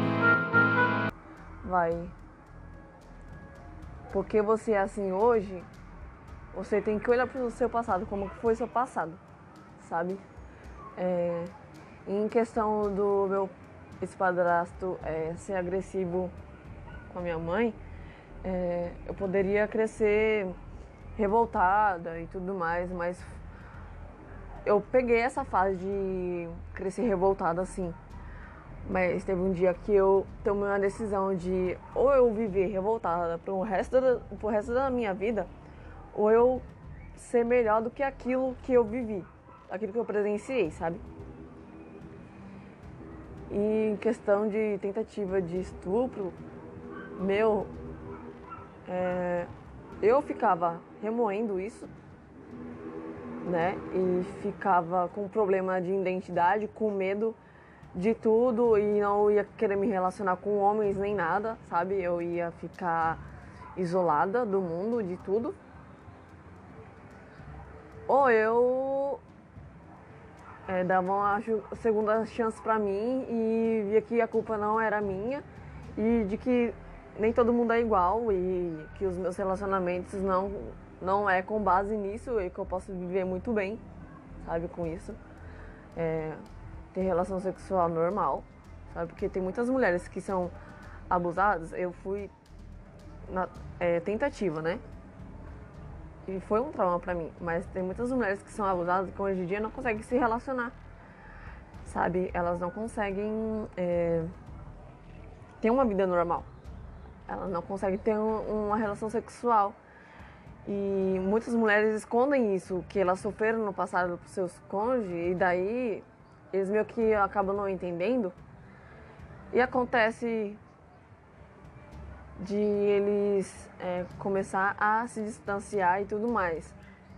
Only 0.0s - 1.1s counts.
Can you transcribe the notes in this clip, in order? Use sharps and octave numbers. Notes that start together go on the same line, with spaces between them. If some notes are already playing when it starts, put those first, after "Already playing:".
Already playing: A2 E3 G#3 C4
A#4
A2 E3 G#3 C4 A#4
B4